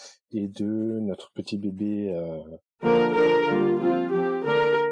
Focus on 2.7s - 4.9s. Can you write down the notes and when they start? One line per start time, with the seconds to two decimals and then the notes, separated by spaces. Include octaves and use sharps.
2.83 D3 F3 A#3 D4 A#4
3.15 D3 F3 D4 A#4
3.48 D3 G3 A#3 F4
3.80 F3 C4 F4
4.13 F3 C4 G4
4.45 D3 A#3 D4 A#4